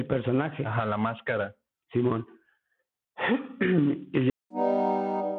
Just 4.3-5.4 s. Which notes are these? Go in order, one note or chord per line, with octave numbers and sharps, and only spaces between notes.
G3 B3 D#4